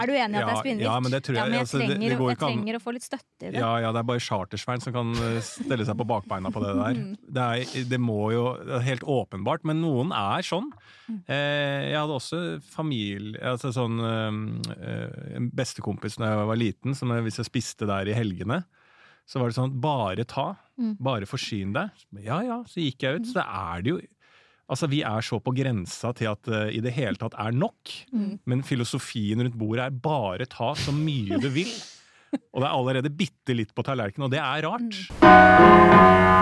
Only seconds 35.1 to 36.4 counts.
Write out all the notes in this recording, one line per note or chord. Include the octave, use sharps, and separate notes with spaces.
F#2 D#4 F#4
F3 G#3
F#2